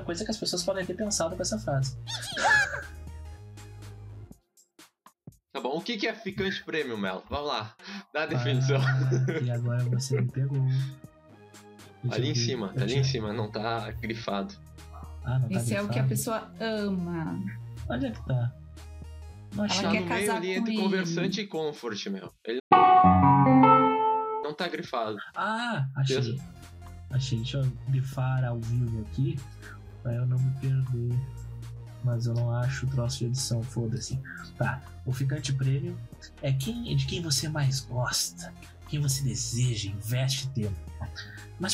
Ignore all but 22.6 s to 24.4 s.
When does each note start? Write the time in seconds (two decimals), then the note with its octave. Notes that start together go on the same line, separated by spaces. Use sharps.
22.72 F#4
23.04 F#2
23.23 C#3
23.46 C4
23.63 A4